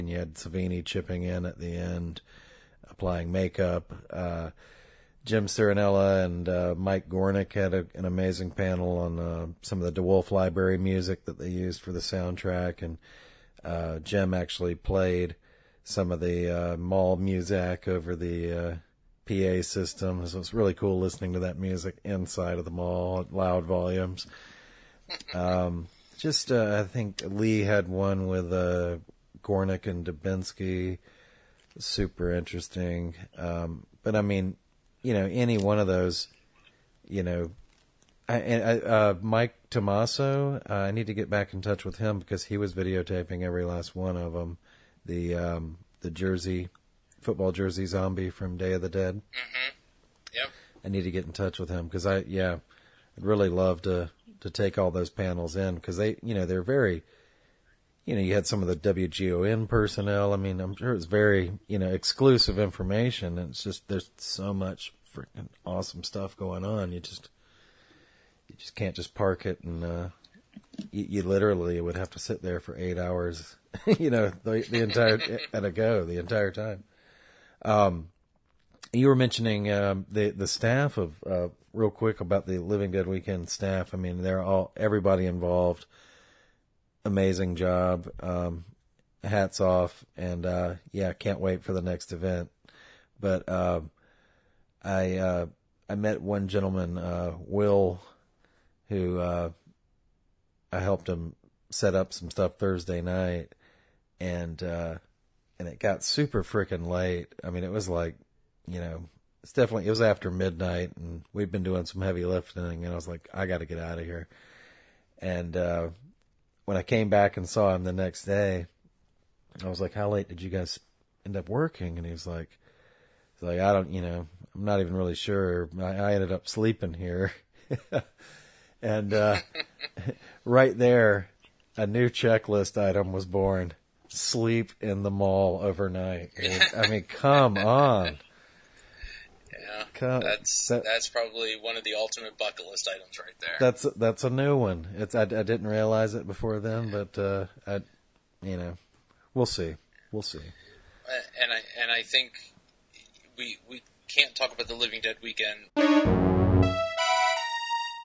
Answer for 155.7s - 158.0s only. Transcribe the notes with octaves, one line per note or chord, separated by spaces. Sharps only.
D4 D#4 C#5
A1 F#2
E5
E5 F#5 B5 B6 D7
A#5